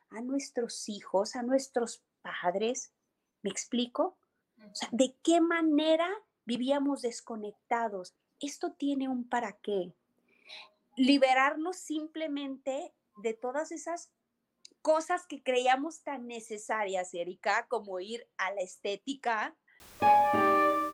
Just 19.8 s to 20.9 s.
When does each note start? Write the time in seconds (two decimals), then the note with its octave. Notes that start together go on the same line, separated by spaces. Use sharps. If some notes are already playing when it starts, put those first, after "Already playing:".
20.02 D5 G#5
20.33 D#4 G4